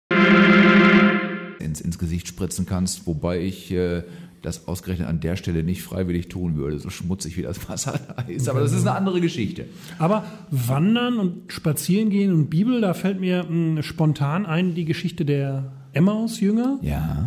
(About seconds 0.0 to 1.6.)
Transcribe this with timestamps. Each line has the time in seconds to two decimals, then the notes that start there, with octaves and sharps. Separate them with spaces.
0.11 F3 G3 G#3 E4 F4 C5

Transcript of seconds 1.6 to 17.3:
ins, ins Gesicht spritzen kannst. Wobei ich äh, das ausgerechnet an der Stelle nicht freiwillig tun würde, so schmutzig wie das Wasser da ist. Aber das ist eine andere Geschichte. Aber Wandern und Spazierengehen und Bibel, da fällt mir mh, hm, spontan ein die Geschichte der Emmaus-Jünger. Ja.